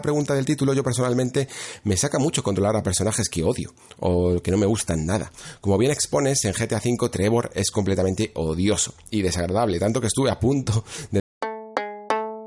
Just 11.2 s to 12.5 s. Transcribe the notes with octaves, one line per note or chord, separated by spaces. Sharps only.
A3
G#3
A3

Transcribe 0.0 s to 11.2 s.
pregunta del título, yo personalmente me saca mucho controlar a personajes que odio o que no me gustan nada. Como bien expones, en GTA V Trevor es completamente odioso y desagradable, tanto que estuve a punto de